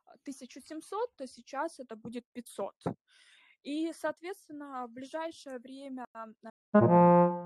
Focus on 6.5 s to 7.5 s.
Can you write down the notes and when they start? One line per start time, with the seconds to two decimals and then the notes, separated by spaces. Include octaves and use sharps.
6.75 G#3
6.81 A#2
6.87 F3